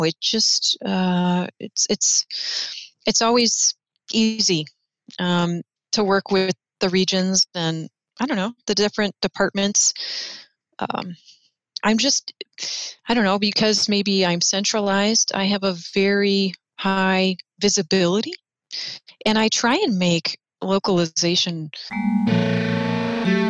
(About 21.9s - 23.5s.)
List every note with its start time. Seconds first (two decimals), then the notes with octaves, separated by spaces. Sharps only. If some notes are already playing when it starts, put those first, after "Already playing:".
21.91 G3 G#3 A#3
22.27 A#2 F3 A#3 A4 C#5
23.25 F#3 A3 G4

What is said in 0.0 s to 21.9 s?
It just uh, it's it's it's always easy um, to work with the regions and I don't know the different departments. Um, I'm just, I don't know, because maybe I'm centralized, I have a very high visibility. And I try and make localization